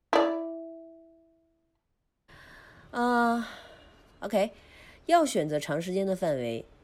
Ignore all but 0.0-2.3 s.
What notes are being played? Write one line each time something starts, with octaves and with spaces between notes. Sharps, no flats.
E4 D5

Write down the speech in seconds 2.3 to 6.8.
啊，OK，要选择长时间的范围